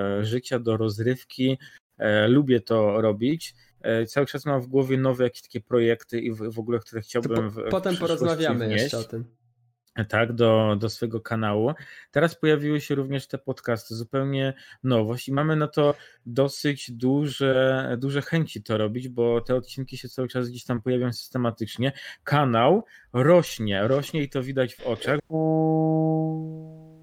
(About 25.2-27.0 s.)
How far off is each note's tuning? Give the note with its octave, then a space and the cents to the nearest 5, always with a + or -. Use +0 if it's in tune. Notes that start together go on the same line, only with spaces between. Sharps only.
D#3 +35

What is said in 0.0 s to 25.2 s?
e, życia, do rozrywki. E, lubię to robić E, cały czas mam w głowie nowe jakieś takie projekty i w, w ogóle, które chciałbym po, w, Potem porozmawiamy wnieść. jeszcze o tym. Tak, do, do swojego kanału. Teraz pojawiły się również te podcasty, zupełnie nowość i mamy na to dosyć duże, duże chęci to robić, bo te odcinki się cały czas gdzieś tam pojawiają systematycznie. Kanał rośnie, rośnie i to widać w oczach.